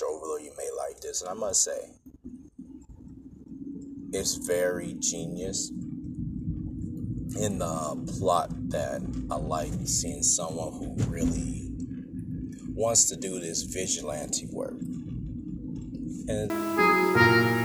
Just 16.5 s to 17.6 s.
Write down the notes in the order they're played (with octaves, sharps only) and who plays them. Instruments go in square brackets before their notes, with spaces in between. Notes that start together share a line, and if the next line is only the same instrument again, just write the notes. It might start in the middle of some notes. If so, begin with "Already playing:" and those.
Already playing: [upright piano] G#3 E4
[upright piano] F#3 [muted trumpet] G#4
[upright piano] A#2 [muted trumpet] A#4